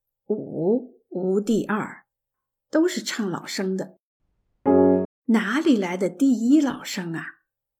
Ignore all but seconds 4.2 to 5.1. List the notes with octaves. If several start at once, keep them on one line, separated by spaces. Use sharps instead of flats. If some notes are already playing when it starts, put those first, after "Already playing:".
F#2 F#3 C#4 G#4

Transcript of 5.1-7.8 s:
哪里来的第一老生啊？